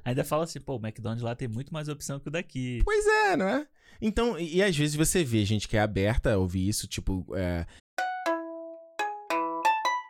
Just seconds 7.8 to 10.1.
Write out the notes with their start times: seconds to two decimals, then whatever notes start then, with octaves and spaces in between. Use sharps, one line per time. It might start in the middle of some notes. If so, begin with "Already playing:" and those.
7.98 F#5
8.26 E4
8.99 G#4
9.30 E3
9.65 A5
9.85 B5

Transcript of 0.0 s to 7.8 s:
Ainda fala assim, pô, o McDonald's lá tem muito mais opção que o daqui. Pois é, não é? Então, e, e às vezes você vê gente que é aberta a ouvir isso, tipo, é,